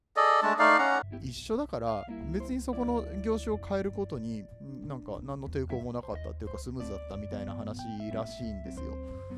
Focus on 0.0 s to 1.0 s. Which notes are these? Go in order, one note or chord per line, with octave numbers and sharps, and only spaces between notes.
G#4 A4 D5 D#5
G#3 A3 D4 A5
A3 D#4 D5 F5
C#4 F#5 A#5